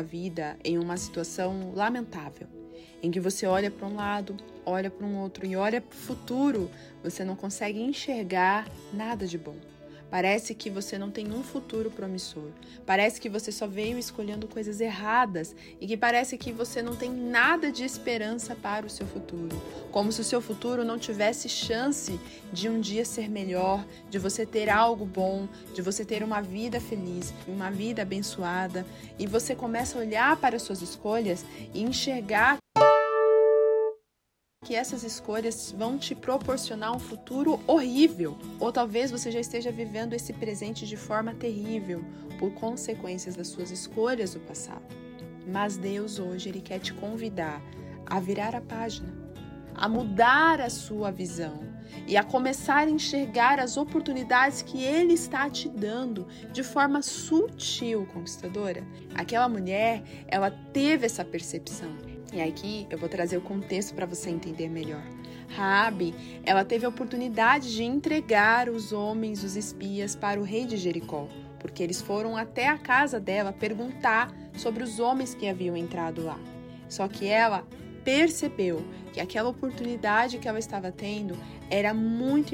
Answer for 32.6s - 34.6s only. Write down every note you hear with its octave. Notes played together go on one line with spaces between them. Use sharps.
A4 D5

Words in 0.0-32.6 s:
vida em uma situação lamentável, em que você olha para um lado, olha para um outro e olha para o futuro, você não consegue enxergar nada de bom. Parece que você não tem um futuro promissor. Parece que você só veio escolhendo coisas erradas e que parece que você não tem nada de esperança para o seu futuro. Como se o seu futuro não tivesse chance de um dia ser melhor, de você ter algo bom, de você ter uma vida feliz, uma vida abençoada. E você começa a olhar para as suas escolhas e enxergar